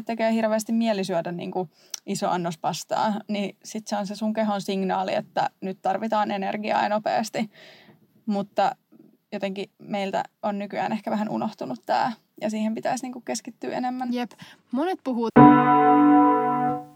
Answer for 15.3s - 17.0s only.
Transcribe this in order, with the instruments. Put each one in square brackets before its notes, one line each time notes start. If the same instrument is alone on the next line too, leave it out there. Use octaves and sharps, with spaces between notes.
[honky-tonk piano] D3 B3 B4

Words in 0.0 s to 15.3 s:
että tekee hirveästi mieli syödä niin kuin iso annos pastaa, niin sitten se on se sun kehon signaali, että nyt tarvitaan energiaa ja nopeasti. Mutta jotenkin meiltä on nykyään ehkä vähän unohtunut tämä ja siihen pitäisi niin kuin keskittyä enemmän. Jep. Monet puhuu